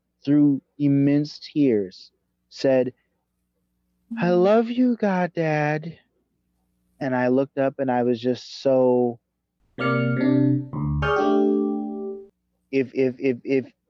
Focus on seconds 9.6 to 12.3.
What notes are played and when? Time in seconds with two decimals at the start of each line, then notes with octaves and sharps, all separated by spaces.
9.78 C3 A#3 D5 F6 C#7
10.16 C3 D4
10.73 D2
11.02 G#4 D5 C#6 D#6 F6 G6
11.16 A3 D4 G4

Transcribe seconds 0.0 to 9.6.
through immense tears, said, "I love you, God, Dad." And I looked up, and I was just so.